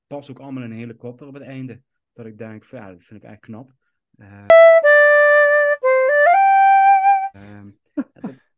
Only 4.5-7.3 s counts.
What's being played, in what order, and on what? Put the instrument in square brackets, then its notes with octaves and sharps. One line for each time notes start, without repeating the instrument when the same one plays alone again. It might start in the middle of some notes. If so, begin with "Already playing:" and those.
Already playing: [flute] E5
D5
C5
D5
F5
G5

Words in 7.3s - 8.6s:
Dat-